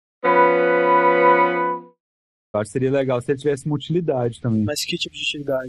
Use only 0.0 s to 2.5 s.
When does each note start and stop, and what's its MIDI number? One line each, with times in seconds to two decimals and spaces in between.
0.25 1.85 53
0.25 1.85 59
0.25 1.85 61
0.25 1.85 71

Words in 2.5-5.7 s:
Eu acho que seria legal se ele tivesse uma utilidade também. Mas que tipo de utilidade?